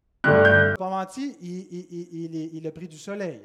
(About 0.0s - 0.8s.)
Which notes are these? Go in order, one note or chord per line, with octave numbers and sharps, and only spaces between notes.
G2 D3 A3 F#6
G6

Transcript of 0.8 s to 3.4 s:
pas menti, il, a pris du soleil.